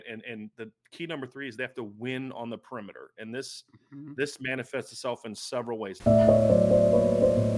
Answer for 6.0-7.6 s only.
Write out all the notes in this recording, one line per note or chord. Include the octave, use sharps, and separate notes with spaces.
A2 D5 E5
C#5 D#5
F#3 C5 D5
C5 D5
A#3 B4 C#5
C5 D5
A2